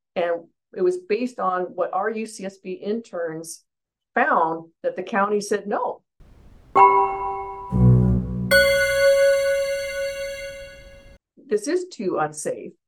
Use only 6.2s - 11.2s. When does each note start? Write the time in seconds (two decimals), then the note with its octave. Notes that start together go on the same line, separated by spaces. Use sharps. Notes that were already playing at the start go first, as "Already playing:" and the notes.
6.76 G4 G5 B5
7.72 B1
8.51 C#5 F#6 C7